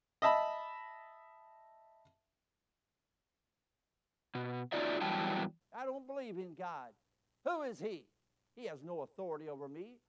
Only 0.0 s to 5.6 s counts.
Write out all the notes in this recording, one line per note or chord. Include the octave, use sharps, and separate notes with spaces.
D#5 E5 A5 B5
B2
D#4 F4 F#4 D5 E5
E2 E3 F#3 G3 G5 A5